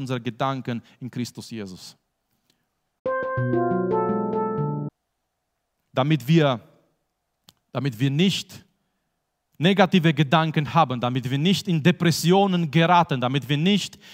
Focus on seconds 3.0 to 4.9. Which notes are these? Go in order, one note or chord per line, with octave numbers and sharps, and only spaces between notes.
C5
C5
B2
F4
F#3
A4
G#3
A4
D3